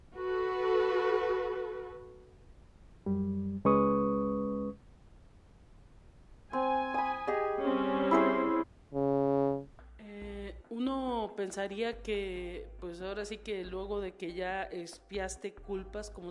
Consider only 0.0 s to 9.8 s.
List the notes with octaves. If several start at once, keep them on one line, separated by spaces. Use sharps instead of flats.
F#4 A4 B4
F#2 G3
C#2 G#3 C#4 B4 C#6 D#6
C4 G#5
B5 D#6
G4 G#4 D#5
G3 C4 C#4
E4 G#4 C5
C#3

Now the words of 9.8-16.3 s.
Eh, uno pensaría que, pues ahora sí que luego de que ya expiaste culpas, como